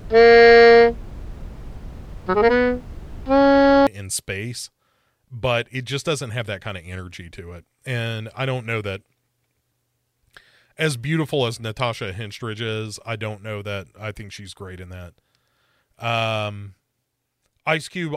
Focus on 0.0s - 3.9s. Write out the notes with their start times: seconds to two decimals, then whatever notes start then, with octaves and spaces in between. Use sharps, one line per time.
0.13 A#3
2.28 F#3
2.35 G#3
2.42 A#3
2.49 B3
3.29 C#4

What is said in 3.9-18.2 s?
in space but it just doesn't have that kind of energy to it. And I don't know that as beautiful as Natasha Henstridge is, I don't know that I think she's great in that. Um, Ice Cube,